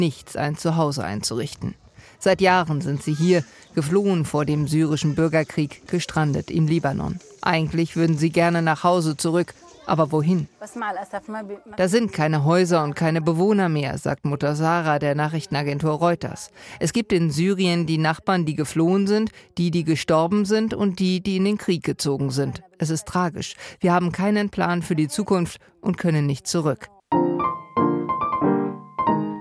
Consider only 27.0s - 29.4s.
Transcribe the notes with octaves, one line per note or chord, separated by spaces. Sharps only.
D3 F3 C4 A#5
D6
C6
D3 F3 A#3 C6
C6
D6
C6
D3 G3 A#3
C6
D#3 G#3 D#4 A#5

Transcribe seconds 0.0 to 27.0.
nichts ein Zuhause einzurichten. Seit Jahren sind sie hier, geflohen vor dem syrischen Bürgerkrieg, gestrandet im Libanon. Eigentlich würden sie gerne nach Hause zurück, aber wohin? Da sind keine Häuser und keine Bewohner mehr, sagt Mutter Sarah der Nachrichtenagentur Reuters. Es gibt in Syrien die Nachbarn, die geflohen sind, die, die gestorben sind und die, die in den Krieg gezogen sind. Es ist tragisch. Wir haben keinen Plan für die Zukunft und können nicht zurück.